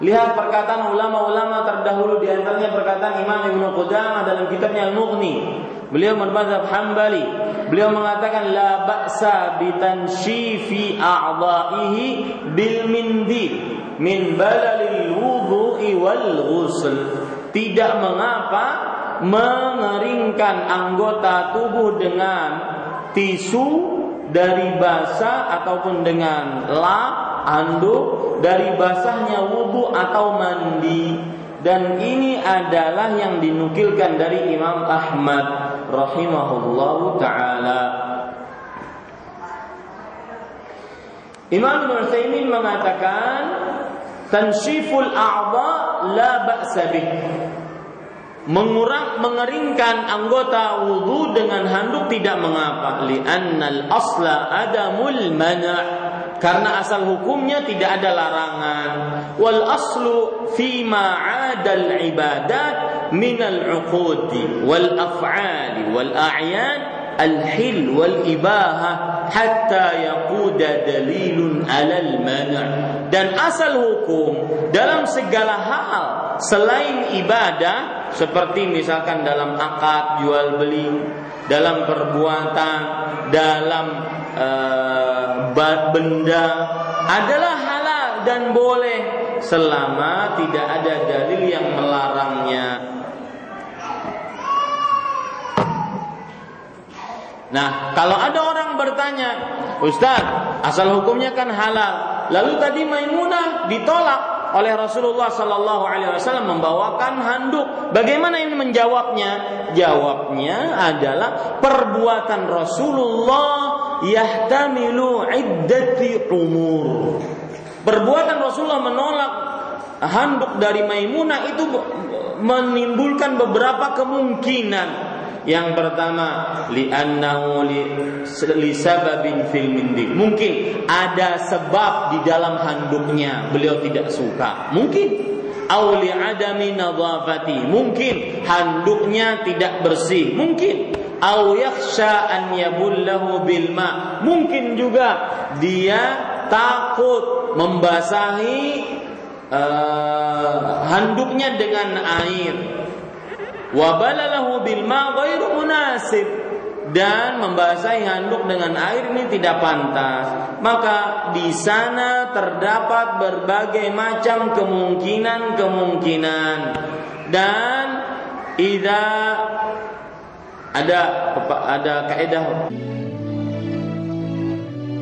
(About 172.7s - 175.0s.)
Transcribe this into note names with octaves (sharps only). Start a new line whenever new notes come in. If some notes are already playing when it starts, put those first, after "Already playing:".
Already playing: B2 A3 C#4 A4 C#5
A2 E3 D4 D5
E4 E5
A2 E3
C#4 C#5
B2 D4 D5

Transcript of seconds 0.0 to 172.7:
Lihat perkataan ulama-ulama terdahulu di antaranya perkataan Imam Ibnu Qudamah dalam kitabnya Al-Mughni. Beliau bermazhab Hambali. Beliau mengatakan la ba'sa bitanshifi a'dha'ihi bil mindi min balalil wudhu'i wal ghusl. Tidak mengapa mengeringkan anggota tubuh dengan tisu dari basah ataupun dengan lap anduk dari basahnya wudhu atau mandi dan ini adalah yang dinukilkan dari Imam Ahmad rahimahullahu taala. Imam Ibn Utsaimin mengatakan tanshiful a'dha la ba'sa bih mengurang mengeringkan anggota wudhu dengan handuk tidak mengapa. Li'annal asla adamul mana' karena asal hukumnya tidak ada larangan. Wal aslu fi ma 'adal ibadat min al 'uqudi wal af'ali wal a'yan al-hil wal ibahah hatta yaquda dalilun dan asal hukum dalam segala hal selain ibadah seperti misalkan dalam akad jual beli dalam perbuatan dalam uh, benda adalah halal dan boleh selama tidak ada dalil yang melarangnya Nah, kalau ada orang bertanya, Ustaz, asal hukumnya kan halal. Lalu tadi Maimunah ditolak oleh Rasulullah Sallallahu Alaihi Wasallam membawakan handuk. Bagaimana ini menjawabnya? Jawabnya adalah perbuatan Rasulullah yahtamilu iddati umur. Perbuatan Rasulullah menolak handuk dari Maimunah itu menimbulkan beberapa kemungkinan yang pertama li. Mungkin ada sebab di dalam handuknya beliau tidak suka. Mungkin nadhafati. Mungkin handuknya tidak bersih. Mungkin au yakhsha. Mungkin juga dia takut membasahi uh, handuknya dengan air wa balalahu bil ma munasib. Dan membasahi handuk dengan air ini tidak pantas. Maka di sana terdapat berbagai macam kemungkinan-kemungkinan. Dan ida ada ada kaidah